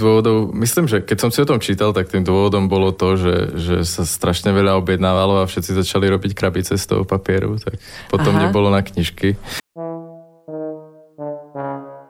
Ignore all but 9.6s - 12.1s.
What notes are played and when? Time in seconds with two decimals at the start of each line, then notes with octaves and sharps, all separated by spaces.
9.76 E3
10.48 D#3
11.19 D3
11.56 C#3